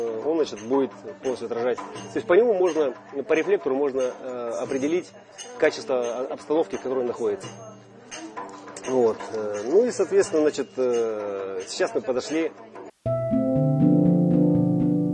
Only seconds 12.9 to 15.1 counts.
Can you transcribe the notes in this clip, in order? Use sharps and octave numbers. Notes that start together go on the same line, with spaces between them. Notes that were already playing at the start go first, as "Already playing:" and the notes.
B2 E5
A3 C4
D3
F3 B3 D4
F3
B3 D4
B2
B3 D4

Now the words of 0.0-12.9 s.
он значит, будет полностью отражать. То есть по нему можно, по рефлектору можно определить качество обстановки, в которой он находится. Вот. Ну и, соответственно, значит, сейчас мы подошли